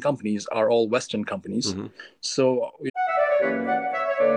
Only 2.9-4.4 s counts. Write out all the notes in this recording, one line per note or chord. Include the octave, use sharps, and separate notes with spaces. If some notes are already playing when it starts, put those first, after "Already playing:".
F#5
E5
D5
C#5
F#2 E3 A#3 C#4 G4 B4
D5 F#5
C#5 E5
C#5
D3 A#3 D4 B4 D5